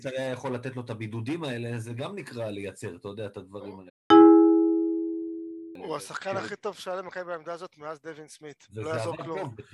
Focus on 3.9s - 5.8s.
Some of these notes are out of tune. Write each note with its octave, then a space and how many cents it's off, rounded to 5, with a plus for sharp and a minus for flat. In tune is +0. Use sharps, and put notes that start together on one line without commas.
E4 +0 G#4 +0 G#5 +0